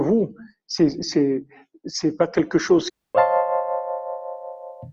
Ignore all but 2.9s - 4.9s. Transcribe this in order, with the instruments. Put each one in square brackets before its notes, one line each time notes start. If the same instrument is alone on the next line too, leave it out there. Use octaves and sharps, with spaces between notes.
[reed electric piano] C5 C#5 D#5 F5 A5 C6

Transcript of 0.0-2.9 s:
vous, c'est c'est pas quelque chose